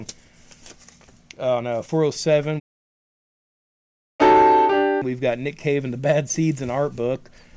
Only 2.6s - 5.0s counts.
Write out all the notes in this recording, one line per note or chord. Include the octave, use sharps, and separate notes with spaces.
C#4 D#4 F#4 G4 A4 A5
D4 G4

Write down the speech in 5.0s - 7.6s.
We've got Nick Cave and the Bad Seeds, an art book.